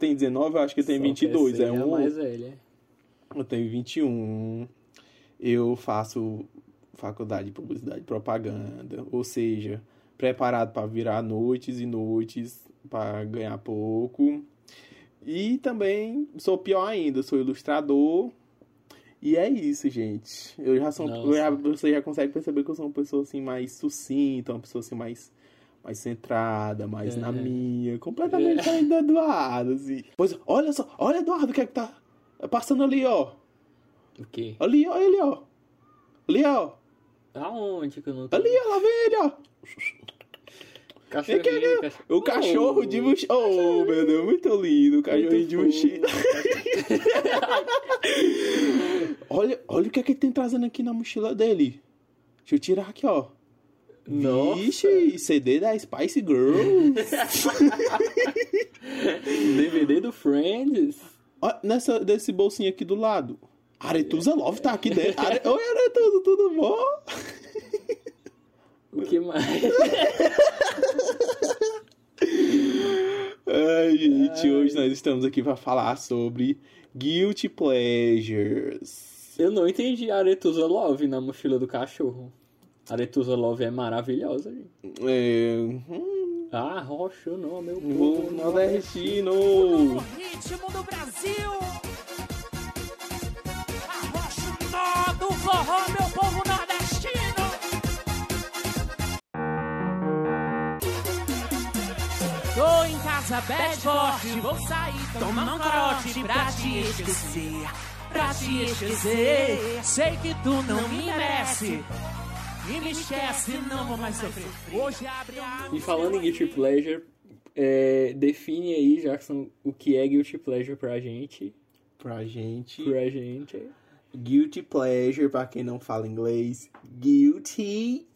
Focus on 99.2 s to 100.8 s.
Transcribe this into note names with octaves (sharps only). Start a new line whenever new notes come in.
D#2
D#2
F#3
D#3
D#2
D#2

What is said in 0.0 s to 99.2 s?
tenho 19, eu acho que eu tenho Só 22. É um. mais velha. Eu tenho 21. Eu faço faculdade de publicidade e propaganda. Ou seja, preparado para virar noites e noites para ganhar pouco. E também sou pior ainda, sou ilustrador. E é isso, gente. Eu já sou, eu já, você já consegue perceber que eu sou uma pessoa assim mais sucinta, uma pessoa assim mais mais centrada, mais é. na minha, completamente é. diferente do Eduardo, assim. Pois, olha só, olha Eduardo, o que é que tá passando ali, ó. O quê? Ali, ó, ele, ó. Ali, ó. Aonde que eu não tô? Ali, lá vem ele, ó. Cachorrinho, cachorro. O cachorro oh, de mochila. Oh, meu Deus, muito lindo. O cachorrinho de mochila. olha, olha o que é que ele tem trazendo aqui na mochila dele. Deixa eu tirar aqui, ó. Nossa. Vixe, CD da Spice Girls. DVD do Friends. Olha, nessa, desse bolsinho aqui do lado. Aretusa Love tá aqui dentro. Are... Oi, Aretusa, tudo bom? O que mais? Ai, gente, Ai. hoje nós estamos aqui para falar sobre Guilty Pleasures. Eu não entendi a Aretusa Love na mochila do cachorro. A Aretusa Love é maravilhosa, gente. É... Hum. Ah, roxo não, meu povo. Nordestino. O ritmo do Brasil. Do forró, meu povo nordestino.